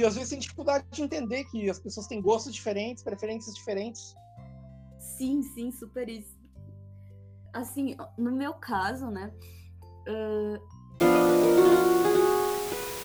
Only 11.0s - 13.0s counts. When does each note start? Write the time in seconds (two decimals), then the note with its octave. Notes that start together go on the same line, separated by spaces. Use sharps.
11.01 F3 B3 D4 F5
11.15 D#5
11.29 B4
11.43 A#4
11.58 F#4
11.65 F4
11.72 F#4
12.05 G#4
12.15 F#4
12.72 B4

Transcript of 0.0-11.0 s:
E às vezes tem dificuldade de entender que as pessoas têm gostos diferentes, preferências diferentes. Sim, sim, super isso. Assim, no meu caso, né, uh,